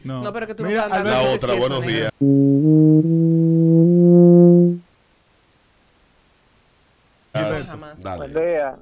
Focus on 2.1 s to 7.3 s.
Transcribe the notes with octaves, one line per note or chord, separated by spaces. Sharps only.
C#3
D#3
E3
F3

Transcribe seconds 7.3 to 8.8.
días. jamás. Dale. Buen día.